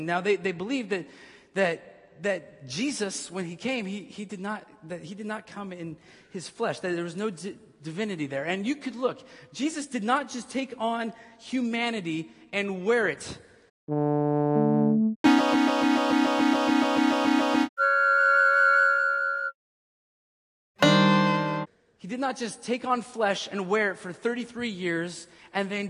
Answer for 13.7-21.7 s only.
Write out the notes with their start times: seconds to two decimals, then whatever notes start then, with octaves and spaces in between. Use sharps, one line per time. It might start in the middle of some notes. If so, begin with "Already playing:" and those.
13.89 D3
14.55 A3
15.24 B3 C#4 D#4
17.78 C#5 F6 F#6
20.82 D#3 G3 D4 C5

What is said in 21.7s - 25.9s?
He did not just take on flesh and wear it for 33 years and then